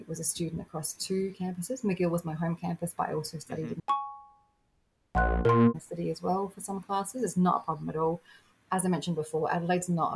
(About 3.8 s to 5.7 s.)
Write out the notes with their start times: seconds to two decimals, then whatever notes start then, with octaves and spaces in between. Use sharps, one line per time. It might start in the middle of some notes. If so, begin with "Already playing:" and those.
3.88 G#5 C#6
5.15 A#1 F#5 C6 F#6
5.45 A#2 A#4 C6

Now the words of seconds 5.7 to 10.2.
the city as well for some classes. It's not a problem at all. As I mentioned before, Adelaide's not